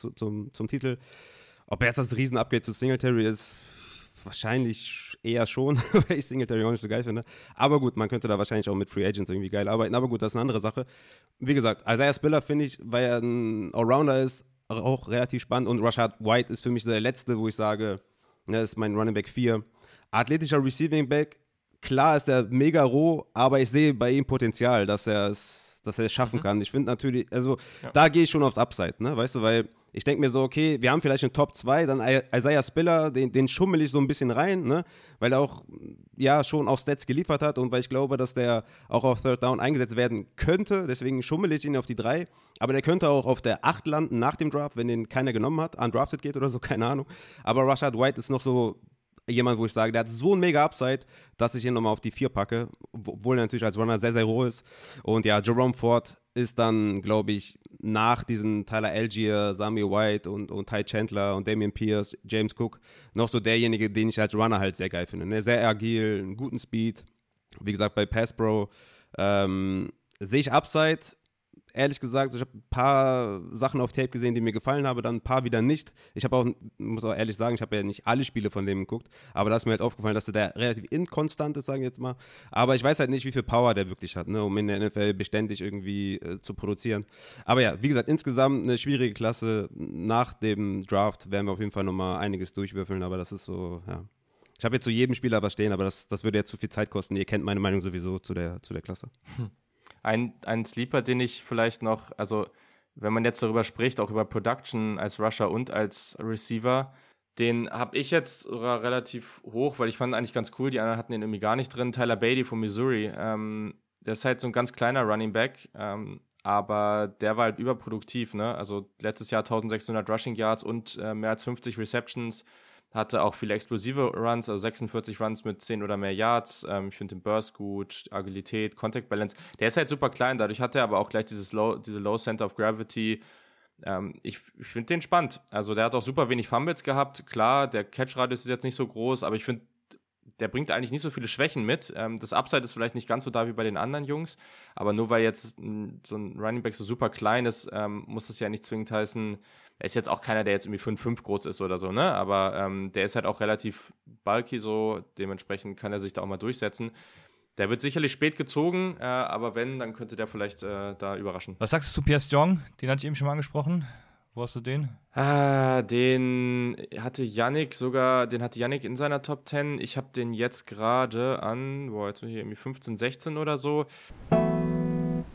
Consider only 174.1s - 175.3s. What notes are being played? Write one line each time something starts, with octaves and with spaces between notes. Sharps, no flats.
E3 F#3 A3 B3 E5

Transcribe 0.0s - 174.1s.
zu, zum, zum Titel. Ob er jetzt das Riesen-Upgrade zu Singletary ist, wahrscheinlich eher schon, weil ich Singletary auch nicht so geil finde. Aber gut, man könnte da wahrscheinlich auch mit Free Agents irgendwie geil arbeiten. Aber gut, das ist eine andere Sache. Wie gesagt, Isaiah Spiller finde ich, weil er ein Allrounder ist, auch relativ spannend und Rashad White ist für mich so der letzte, wo ich sage, das ist mein Running Back 4. Athletischer Receiving Back, klar ist er mega roh, aber ich sehe bei ihm Potenzial, dass er es, dass er es schaffen mhm. kann. Ich finde natürlich, also ja. da gehe ich schon aufs Upside, ne? Weißt du, weil ich denke mir so, okay, wir haben vielleicht einen Top 2, dann Isaiah Spiller, den, den schummel ich so ein bisschen rein, ne? weil er auch ja schon auch Stats geliefert hat und weil ich glaube, dass der auch auf Third Down eingesetzt werden könnte. Deswegen schummel ich ihn auf die 3. Aber der könnte auch auf der 8 landen nach dem Draft, wenn den keiner genommen hat, undrafted geht oder so, keine Ahnung. Aber Rashad White ist noch so jemand, wo ich sage, der hat so ein mega Upside, dass ich ihn nochmal auf die 4 packe, obwohl er natürlich als Runner sehr, sehr roh ist. Und ja, Jerome Ford ist dann, glaube ich, nach diesen Tyler Algier, Sami White und, und Ty Chandler und Damian Pierce, James Cook, noch so derjenige, den ich als Runner halt sehr geil finde. Ne? Sehr agil, einen guten Speed. Wie gesagt, bei Pass Pro ähm, sehe ich Upside, ehrlich gesagt, ich habe ein paar Sachen auf Tape gesehen, die mir gefallen haben, dann ein paar wieder nicht. Ich habe auch, muss auch ehrlich sagen, ich habe ja nicht alle Spiele von dem geguckt, aber da ist mir halt aufgefallen, dass der relativ inkonstant ist, sagen wir jetzt mal. Aber ich weiß halt nicht, wie viel Power der wirklich hat, ne, um in der NFL beständig irgendwie äh, zu produzieren. Aber ja, wie gesagt, insgesamt eine schwierige Klasse. Nach dem Draft werden wir auf jeden Fall nochmal einiges durchwürfeln, aber das ist so, ja. Ich habe jetzt zu jedem Spieler was stehen, aber das, das würde jetzt zu viel Zeit kosten. Ihr kennt meine Meinung sowieso zu der, zu der Klasse. Hm. Ein, ein Sleeper, den ich vielleicht noch, also wenn man jetzt darüber spricht, auch über Production als Rusher und als Receiver, den habe ich jetzt relativ hoch, weil ich fand eigentlich ganz cool. Die anderen hatten den irgendwie gar nicht drin. Tyler Beatty von Missouri. Ähm, der ist halt so ein ganz kleiner Running Back, ähm, aber der war halt überproduktiv. Ne? Also letztes Jahr 1600 Rushing Yards und äh, mehr als 50 Receptions hatte auch viele explosive Runs, also 46 Runs mit 10 oder mehr Yards. Ähm, ich finde den Burst gut, Agilität, Contact Balance. Der ist halt super klein, dadurch hat er aber auch gleich dieses Low, diese Low Center of Gravity. Ähm, ich ich finde den spannend. Also der hat auch super wenig Fumbles gehabt. Klar, der Catch-Radius ist jetzt nicht so groß, aber ich finde der bringt eigentlich nicht so viele Schwächen mit. Ähm, das Upside ist vielleicht nicht ganz so da wie bei den anderen Jungs, aber nur weil jetzt so ein Running Back so super klein ist, ähm, muss es ja nicht zwingend heißen, er ist jetzt auch keiner, der jetzt irgendwie 5-5 groß ist oder so, ne? Aber ähm, der ist halt auch relativ bulky so, dementsprechend kann er sich da auch mal durchsetzen. Der wird sicherlich spät gezogen, äh, aber wenn, dann könnte der vielleicht äh, da überraschen. Was sagst du zu Pierre Young? Den hatte ich eben schon mal angesprochen. Wo hast du den? Ah, den hatte Yannick sogar, den hatte Yannick in seiner Top 10. Ich habe den jetzt gerade an, boah, jetzt hier irgendwie 15, 16 oder so.